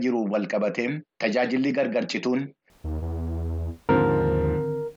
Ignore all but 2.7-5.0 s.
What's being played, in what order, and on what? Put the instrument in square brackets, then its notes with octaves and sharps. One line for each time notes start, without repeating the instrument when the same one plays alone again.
[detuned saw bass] D#2
E2
[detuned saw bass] D#2 [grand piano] G#2 F3 [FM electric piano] D3 D#3 C4 [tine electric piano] A#4